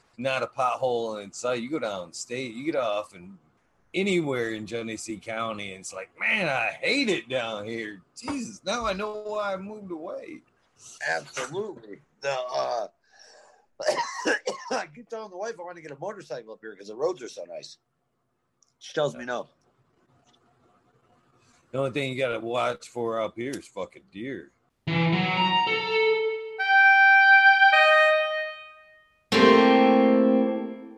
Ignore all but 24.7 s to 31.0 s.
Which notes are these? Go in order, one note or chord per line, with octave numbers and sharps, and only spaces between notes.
E3
F#3
A#5
A4
G5
D#5
A3 A#3 C4 E4 G4 C5